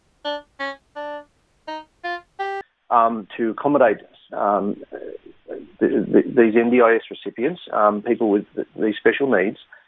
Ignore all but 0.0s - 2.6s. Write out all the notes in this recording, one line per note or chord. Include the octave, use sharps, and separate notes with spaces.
D4
C#4
D4
D#4
F4
G4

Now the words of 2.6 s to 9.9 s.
um, to accommodate um, the, the, these NDIS recipients, um, people with these special needs,